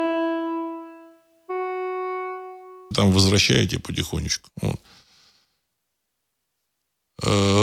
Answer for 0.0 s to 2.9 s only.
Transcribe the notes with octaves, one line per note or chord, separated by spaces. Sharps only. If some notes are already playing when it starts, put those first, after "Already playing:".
Already playing: E4
F#4